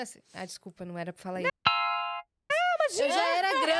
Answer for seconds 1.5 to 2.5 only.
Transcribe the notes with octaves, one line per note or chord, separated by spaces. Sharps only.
F5 G#5 A#5 C6 E6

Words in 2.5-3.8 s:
Não, eu já era grande.